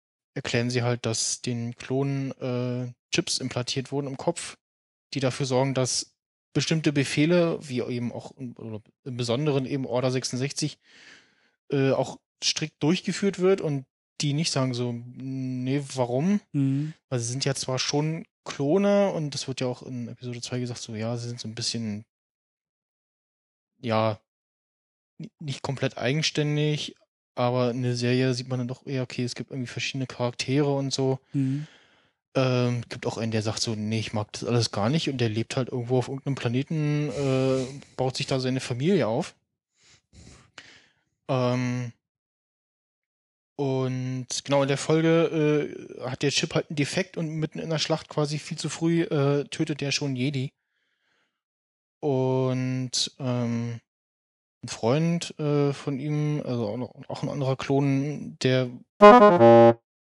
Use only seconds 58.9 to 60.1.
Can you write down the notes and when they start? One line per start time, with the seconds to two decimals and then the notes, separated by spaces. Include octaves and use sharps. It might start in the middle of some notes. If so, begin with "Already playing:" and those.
59.02 G#3
59.11 B3
59.20 G#3
59.29 F3
59.38 A#2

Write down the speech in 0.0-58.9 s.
erklären sie halt, dass den Klonen äh, Chips implantiert wurden im Kopf, die dafür sorgen, dass bestimmte Befehle, wie eben auch im Besonderen eben Order 66, äh, auch strikt durchgeführt wird und die nicht sagen so, nee, warum? Mhm. Weil sie sind ja zwar schon Klone und das wird ja auch in Episode 2 gesagt, so ja, sie sind so ein bisschen, ja, ni- nicht komplett eigenständig, aber in der Serie sieht man dann doch eher, okay, es gibt irgendwie verschiedene Charaktere und so. Mhm. Ähm, gibt auch einen, der sagt so, nee, ich mag das alles gar nicht und der lebt halt irgendwo auf irgendeinem Planeten, äh, baut sich da seine Familie auf. Ähm, und genau in der Folge äh, hat der Chip halt einen Defekt und mitten in der Schlacht quasi viel zu früh äh, tötet der schon Jedi. Und ähm, ein Freund äh, von ihm, also auch, noch, auch ein anderer Klon, der